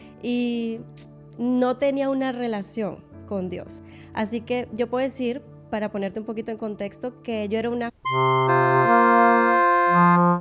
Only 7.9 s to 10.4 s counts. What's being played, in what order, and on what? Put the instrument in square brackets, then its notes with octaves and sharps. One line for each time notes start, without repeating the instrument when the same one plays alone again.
[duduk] C3 [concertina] C6
[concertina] F4 C5
[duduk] A#3
F3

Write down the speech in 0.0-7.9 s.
y no tenía una relación con Dios. Así que yo puedo decir, para ponerte un poquito en contexto, que yo era una